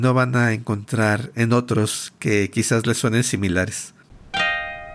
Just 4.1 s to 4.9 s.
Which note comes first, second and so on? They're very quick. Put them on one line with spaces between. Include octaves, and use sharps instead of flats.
G5 F5 D#5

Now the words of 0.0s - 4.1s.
no van a encontrar en otros que quizás les suenen similares.